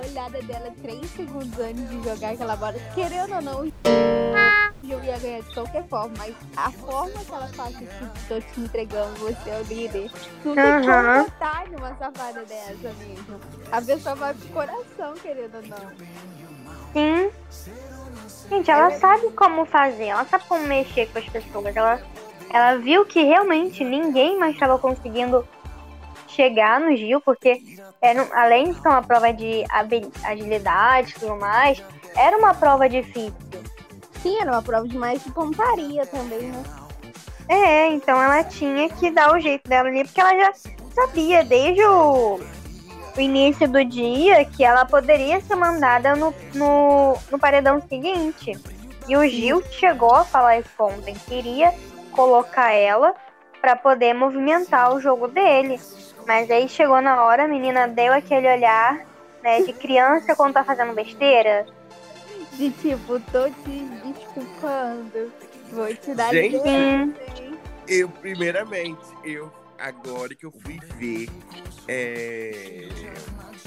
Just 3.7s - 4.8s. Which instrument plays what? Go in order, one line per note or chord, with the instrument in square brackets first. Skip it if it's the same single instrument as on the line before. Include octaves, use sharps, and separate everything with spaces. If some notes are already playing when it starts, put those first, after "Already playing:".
[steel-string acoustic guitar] D3 G3 A#3
[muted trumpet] G#4